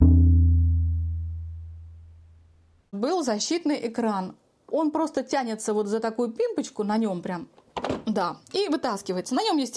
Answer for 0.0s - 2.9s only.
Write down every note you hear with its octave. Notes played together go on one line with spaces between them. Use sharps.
E2 C4 D4